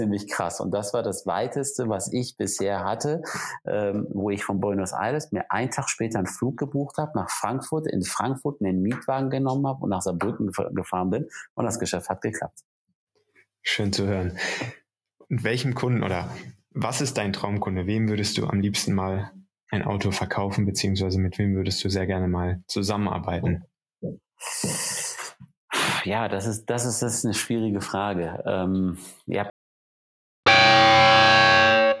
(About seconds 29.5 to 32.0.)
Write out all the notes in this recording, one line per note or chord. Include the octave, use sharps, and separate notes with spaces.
C#5 G5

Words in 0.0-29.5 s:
nämlich krass. Und das war das weiteste, was ich bisher hatte, ähm, wo ich von Buenos Aires mir einen Tag später einen Flug gebucht habe nach Frankfurt, in Frankfurt einen Mietwagen genommen habe und nach Saarbrücken gefahren bin. Und das Geschäft hat geklappt. Schön zu hören. Und welchem Kunden oder was ist dein Traumkunde? Wem würdest du am liebsten mal ein Auto verkaufen, beziehungsweise mit wem würdest du sehr gerne mal zusammenarbeiten? Ja, das ist, das ist, das ist eine schwierige Frage. Ähm, ihr habt